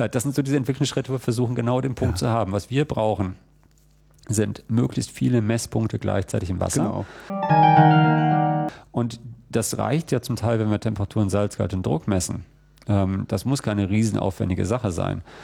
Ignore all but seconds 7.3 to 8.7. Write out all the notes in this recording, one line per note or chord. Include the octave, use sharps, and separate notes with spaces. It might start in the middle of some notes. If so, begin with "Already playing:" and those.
Already playing: G3
A5
D#3 G#5
G5
D#3 F#5
F5
A#3
F#5
G3